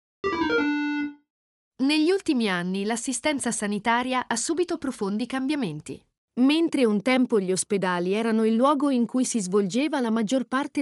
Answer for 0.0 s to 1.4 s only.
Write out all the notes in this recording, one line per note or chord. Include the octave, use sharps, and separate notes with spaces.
G4
E4
D#4
A#4
D4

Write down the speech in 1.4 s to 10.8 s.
Negli ultimi anni l'assistenza sanitaria ha subito profondi cambiamenti. Mentre un tempo gli ospedali erano il luogo in cui si svolgeva la maggior parte